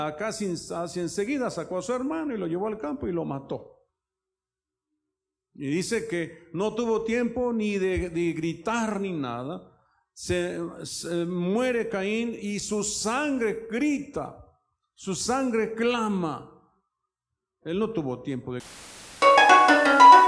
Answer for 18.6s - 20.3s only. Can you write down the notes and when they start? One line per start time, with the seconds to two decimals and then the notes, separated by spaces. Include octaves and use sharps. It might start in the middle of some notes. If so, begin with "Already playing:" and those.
19.22 C#5
19.38 G#5
19.49 F#4
19.68 D4
19.85 C#4
20.00 B5
20.12 F#4